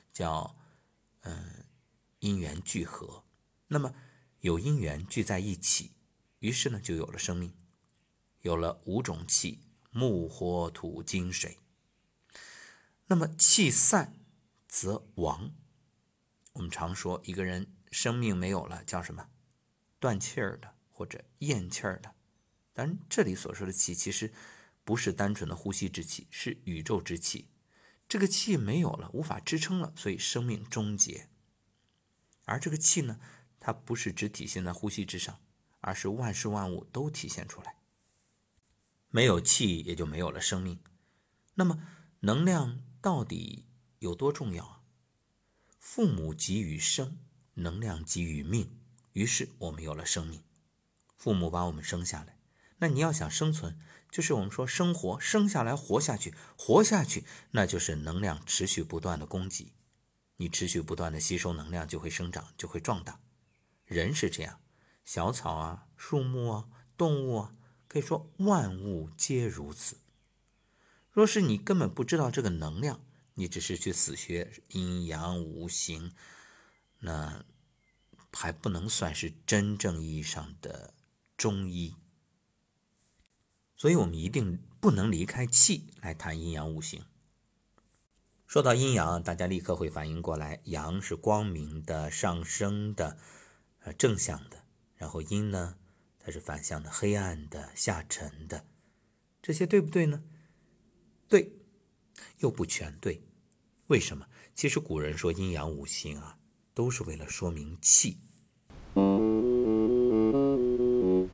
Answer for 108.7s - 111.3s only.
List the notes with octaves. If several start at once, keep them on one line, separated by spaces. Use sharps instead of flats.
G2
A2
B2
A2
B2
A2
C#3
B2
B2
F#2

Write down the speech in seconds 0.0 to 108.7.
叫嗯因缘聚合。那么有因缘聚在一起，于是呢就有了生命。有了五种气：木、火、土、金、水。那么气散则亡。我们常说一个人生命没有了，叫什么？断气儿的，或者咽气儿的。但这里所说的气，其实不是单纯的呼吸之气，是宇宙之气。这个气没有了，无法支撑了，所以生命终结。而这个气呢，它不是只体现在呼吸之上，而是万事万物都体现出来。没有气，也就没有了生命。那么，能量到底有多重要啊？父母给予生，能量给予命，于是我们有了生命。父母把我们生下来，那你要想生存，就是我们说生活，生下来活下去，活下去，那就是能量持续不断的供给。你持续不断的吸收能量，就会生长，就会壮大。人是这样，小草啊，树木啊，动物啊。可以说万物皆如此。若是你根本不知道这个能量，你只是去死学阴阳五行，那还不能算是真正意义上的中医。所以，我们一定不能离开气来谈阴阳五行。说到阴阳，大家立刻会反应过来，阳是光明的、上升的、呃正向的，然后阴呢？它是反向的、黑暗的、下沉的，这些对不对呢？对，又不全对。为什么？其实古人说阴阳五行啊，都是为了说明气。